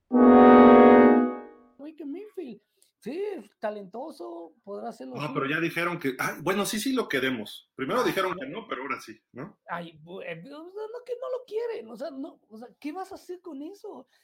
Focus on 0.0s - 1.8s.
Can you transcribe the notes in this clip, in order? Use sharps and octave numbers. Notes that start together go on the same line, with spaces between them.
A#3 B3 D4 D#4 F#4 G#4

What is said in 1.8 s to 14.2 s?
Baker Mayfield. Sí, talentoso, podrá hacerlo. No, pero ya dijeron que, ah, bueno, sí, sí lo queremos. Primero ah, dijeron que no, pero ahora sí, ¿no? Ay, eh, no, que no lo quieren, o sea, no, o sea, ¿qué vas a hacer con eso?